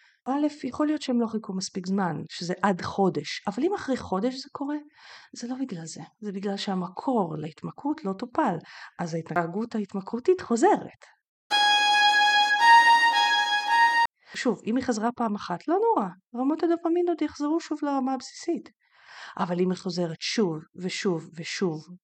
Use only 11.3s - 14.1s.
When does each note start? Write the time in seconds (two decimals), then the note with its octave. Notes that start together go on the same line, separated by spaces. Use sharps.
11.51 G#5
12.60 A#5
13.14 G#5
13.70 A#5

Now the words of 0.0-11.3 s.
א', יכול להיות שהם לא חיכו מספיק זמן, שזה עד חודש, אבל אם אחרי חודש זה קורה, זה לא בגלל זה, זה בגלל שהמקור להתמכרות לא טופל, אז ההתנהגות ההתמכרותית חוזרת.